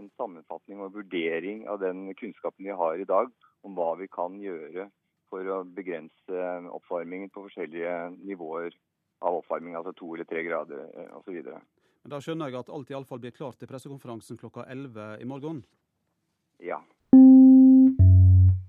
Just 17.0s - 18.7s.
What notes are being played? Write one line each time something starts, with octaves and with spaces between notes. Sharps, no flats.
C4
F#2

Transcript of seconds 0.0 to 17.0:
en sammenfatning og vurdering av den kunnskapen vi har i dag om hva vi kan gjøre for å begrense oppvarmingen på forskjellige nivåer av oppvarming, altså to eller tre grader eh, osv. Men Da skjønner jeg at alt i alle fall blir klart til pressekonferansen klokka 11 i morgen? Ja,